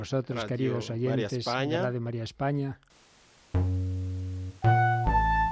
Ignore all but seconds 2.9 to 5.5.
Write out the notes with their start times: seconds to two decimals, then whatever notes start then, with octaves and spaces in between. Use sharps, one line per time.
3.54 F#2
4.64 A#2 F#5
5.06 A1 A5